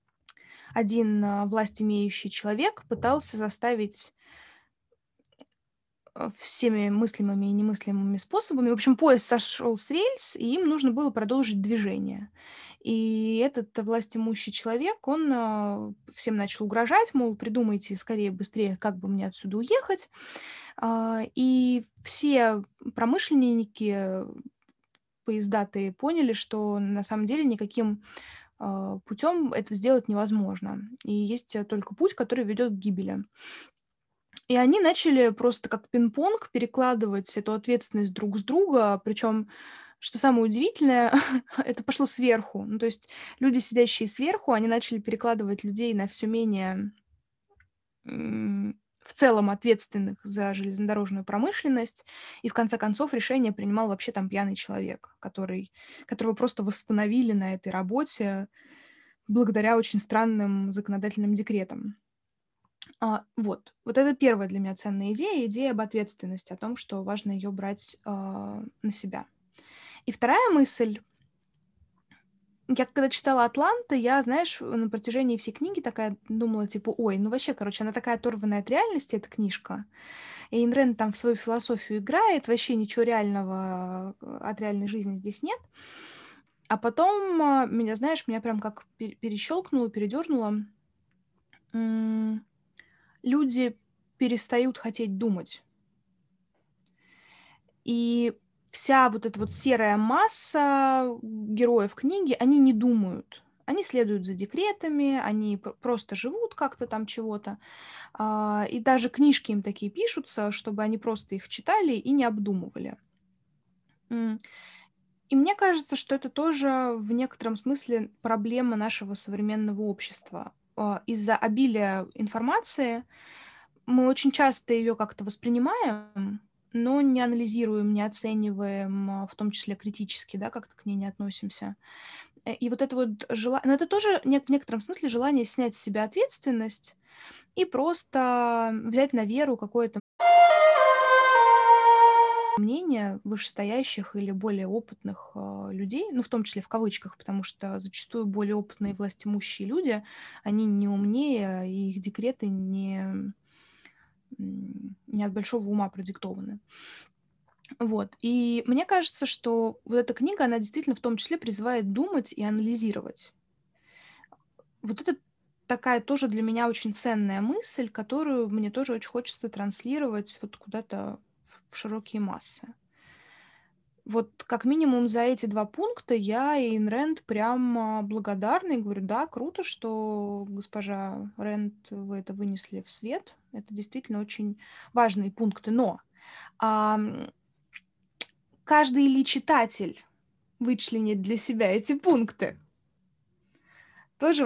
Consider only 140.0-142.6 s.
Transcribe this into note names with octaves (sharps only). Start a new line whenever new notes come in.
F5
D#5
C5
C5
A#4